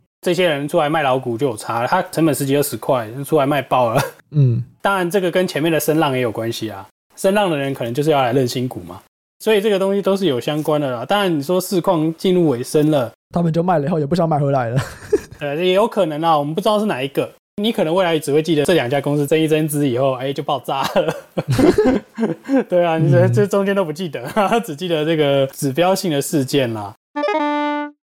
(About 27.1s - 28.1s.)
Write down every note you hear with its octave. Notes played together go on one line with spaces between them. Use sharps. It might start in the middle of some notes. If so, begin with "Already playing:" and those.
D4
D5
G#4
D#4
D4